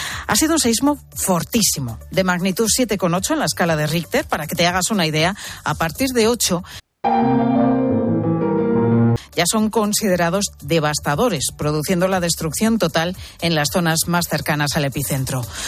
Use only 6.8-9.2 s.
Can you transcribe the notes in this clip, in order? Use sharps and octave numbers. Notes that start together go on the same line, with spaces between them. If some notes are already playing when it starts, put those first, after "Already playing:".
A#3 G5
C3
C3 F5
A#3 D5
C5
A#3
A2
E3
E3
G3 A#4
A#3
A#2
A#2